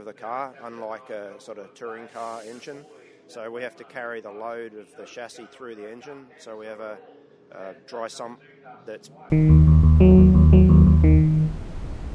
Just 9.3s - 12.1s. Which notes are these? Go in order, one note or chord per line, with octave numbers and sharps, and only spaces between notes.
D#3
D#2
D#2
D#2
F#3
D#2
D#2
F#3
D#2
D#2
D#3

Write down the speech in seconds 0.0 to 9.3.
of the car, unlike a sort of touring car engine. So we have to carry the load of the chassis through the engine. So we have a, a dry sump that's